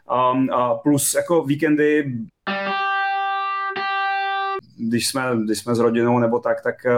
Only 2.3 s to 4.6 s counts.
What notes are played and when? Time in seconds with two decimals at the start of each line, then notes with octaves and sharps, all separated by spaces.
2.48 G3
2.66 G4
3.77 G4